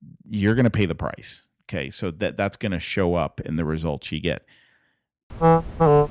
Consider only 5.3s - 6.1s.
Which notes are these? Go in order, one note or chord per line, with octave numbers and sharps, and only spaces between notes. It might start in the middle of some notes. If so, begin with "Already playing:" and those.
E3
E3
D3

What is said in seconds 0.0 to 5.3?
you're going to pay the price. Okay, so that that's going to show up in the results you get